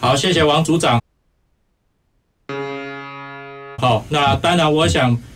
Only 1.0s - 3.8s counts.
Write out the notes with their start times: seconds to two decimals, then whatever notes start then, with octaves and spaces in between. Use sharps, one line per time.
2.49 C#3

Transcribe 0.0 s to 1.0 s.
好，谢谢王组长。